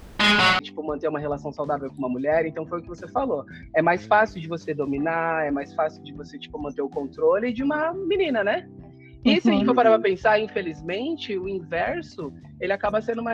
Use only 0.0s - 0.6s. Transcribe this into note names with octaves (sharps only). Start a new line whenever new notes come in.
G#3
F#3